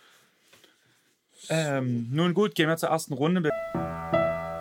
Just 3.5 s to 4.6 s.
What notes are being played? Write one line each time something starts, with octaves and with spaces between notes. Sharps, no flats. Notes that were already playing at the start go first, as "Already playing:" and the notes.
Already playing: E5
E2
E2 E5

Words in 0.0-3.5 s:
Ähm, nun gut, gehen wir zur ersten Runde.